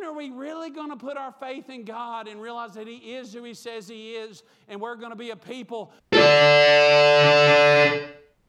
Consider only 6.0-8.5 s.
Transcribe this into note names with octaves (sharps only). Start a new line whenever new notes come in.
A4 D5